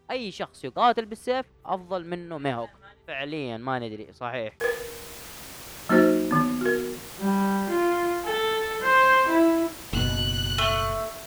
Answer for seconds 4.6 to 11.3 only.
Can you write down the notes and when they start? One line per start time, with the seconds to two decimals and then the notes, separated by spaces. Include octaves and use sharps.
4.61 A#4 B4
5.89 F#3 A#3 D#4 F#4 C5
6.31 D#3 B3
6.61 F#4 A#4
7.19 G3
7.69 F4
8.24 A4
8.81 C5
9.28 E4
9.93 F#1 B2 F#6
10.58 A3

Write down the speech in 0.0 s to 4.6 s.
أي شخص يقاتل بالسيف أفضل منه ميهوك فعليا ما ندري صحيح.